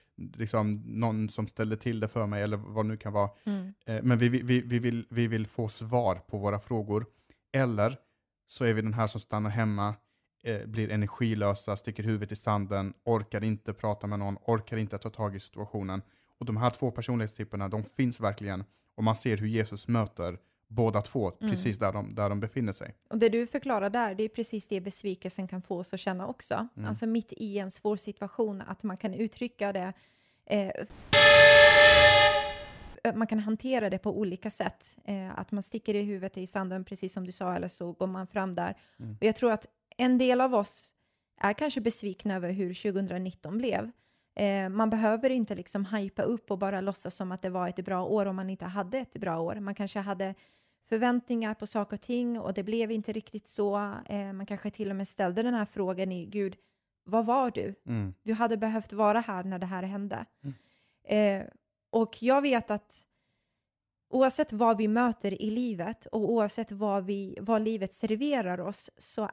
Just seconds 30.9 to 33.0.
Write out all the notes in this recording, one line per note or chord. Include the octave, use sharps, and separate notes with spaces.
G#4 A4 D5